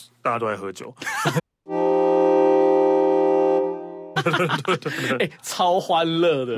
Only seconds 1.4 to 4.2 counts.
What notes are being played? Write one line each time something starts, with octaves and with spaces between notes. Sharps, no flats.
F3 D#4 G4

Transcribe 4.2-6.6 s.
对对对，哎，超欢乐的。